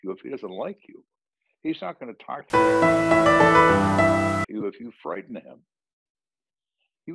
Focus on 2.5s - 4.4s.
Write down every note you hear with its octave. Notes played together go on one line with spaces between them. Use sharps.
A2 B4
E3 E5
A2 E5
D5
E3 A4
B4
G2
E3 E5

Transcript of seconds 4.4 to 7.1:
to you if you frighten him. You